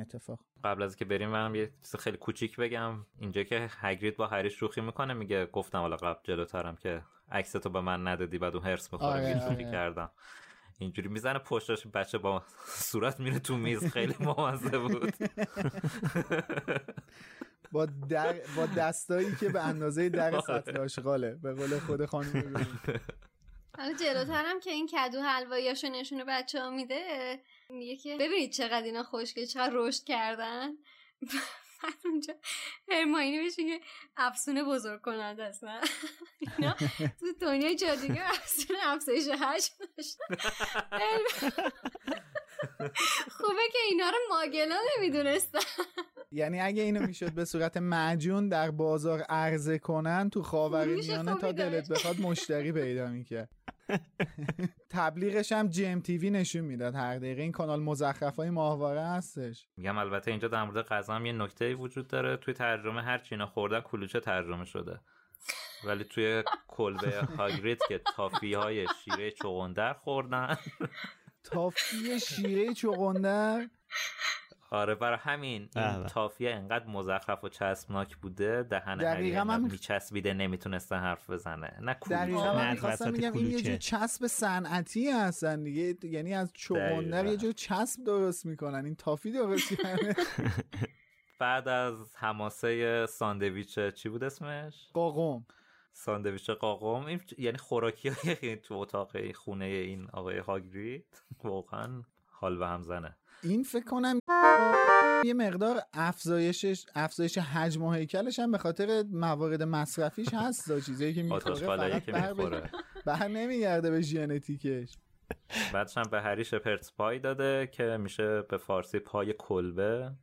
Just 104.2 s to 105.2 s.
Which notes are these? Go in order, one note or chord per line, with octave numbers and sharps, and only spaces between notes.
F4
D#4 A#4
A3
G4 A4 C5
G4 A#4 D5
D4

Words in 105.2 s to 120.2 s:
یه مقدار افزایشش افزایش حجم و هیکلش هم به خاطر موارد مصرفیش هست چیزایی که می‌خوره فقط بر نمیگرده به ژنتیکش بعدش هم به هری شپرتس پای داده که میشه به فارسی پای کلبه